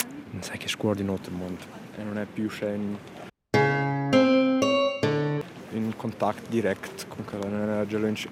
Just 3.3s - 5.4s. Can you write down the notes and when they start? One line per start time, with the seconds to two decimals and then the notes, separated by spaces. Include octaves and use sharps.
3.54 C#3
4.13 C4
4.62 C#5
5.03 D3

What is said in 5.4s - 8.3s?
in kontakt direkt con Carolina Jalonč.